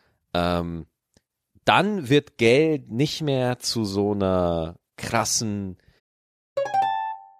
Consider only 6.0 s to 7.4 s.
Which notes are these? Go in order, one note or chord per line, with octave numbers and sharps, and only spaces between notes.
C#5
G#5
G5
A5